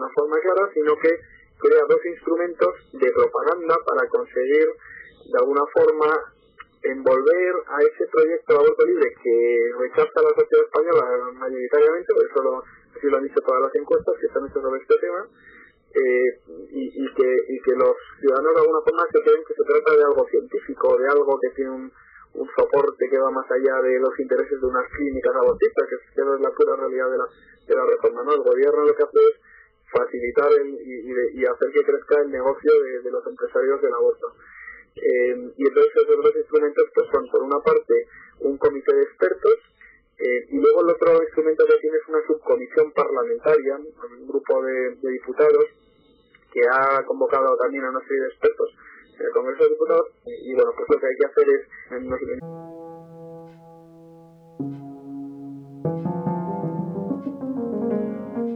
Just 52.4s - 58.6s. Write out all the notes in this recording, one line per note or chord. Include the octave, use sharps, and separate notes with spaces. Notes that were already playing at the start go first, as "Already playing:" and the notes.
Already playing: E3
C#3
E3
F3
F3
G3
E3
F3
G3
C#4
C#4
C4
A#3
G#3
A#3
G#3
A#3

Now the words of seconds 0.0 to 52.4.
una forma clara, sino que crea dos instrumentos de propaganda para conseguir de alguna forma envolver a ese proyecto de aborto libre que rechaza la sociedad española mayoritariamente, eso lo, lo han dicho todas las encuestas que están hechas sobre este tema, eh, y, y, que, y que los ciudadanos de alguna forma se creen que se trata de algo científico, de algo que tiene un, un soporte que va más allá de los intereses de unas clínicas abortistas, que, es la pura realidad de la, de la reforma. ¿no? El gobierno lo que hace es facilitar el, y, y, hacer que crezca el negocio de, de los empresarios del aborto. Eh, y entonces esos dos instrumentos pues son por una parte un comité de expertos Eh, y luego el otro instrumento que tiene es una subcomisión parlamentaria, un grupo de, diputados que ha convocado también a una serie de expertos en el Congreso de Diputados y bueno, pues lo que hay que hacer es, en,